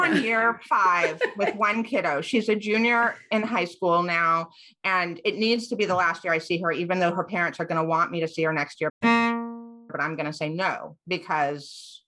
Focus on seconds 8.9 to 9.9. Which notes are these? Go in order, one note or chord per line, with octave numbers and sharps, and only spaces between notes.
A#3